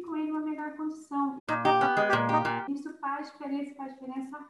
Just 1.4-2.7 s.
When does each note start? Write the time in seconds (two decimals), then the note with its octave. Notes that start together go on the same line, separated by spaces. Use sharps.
1.48 A#2 D#4
1.65 D#4 G4
1.81 B3 C#4
1.97 G#3 G#4
2.09 G4
2.13 A#2
2.29 D#4 G4
2.45 A#2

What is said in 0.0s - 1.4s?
com ele uma melhor condição.